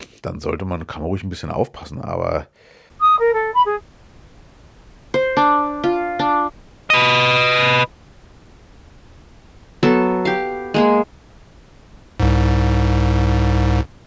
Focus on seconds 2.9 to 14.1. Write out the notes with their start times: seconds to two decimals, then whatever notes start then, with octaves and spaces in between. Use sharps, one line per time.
3.00 D#6
3.19 A#4
3.33 A4
3.54 B5
3.65 G#4
5.14 C5
5.37 D4
5.84 F4
6.19 D4
6.90 B4 D#5
9.83 F#3 B3 A4
10.25 G4 F5
10.74 G#3 A#3 G#4
12.20 C2 G#2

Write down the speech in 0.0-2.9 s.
dann sollte man, kann man ruhig ein bisschen aufpassen. Aber